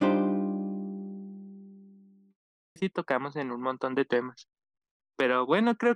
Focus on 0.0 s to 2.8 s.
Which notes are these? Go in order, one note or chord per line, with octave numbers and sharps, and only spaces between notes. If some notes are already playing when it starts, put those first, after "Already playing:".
G3 D4 D#4 F4 G4 C5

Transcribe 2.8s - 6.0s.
sí tocamos en un montón de temas. Pero bueno, creo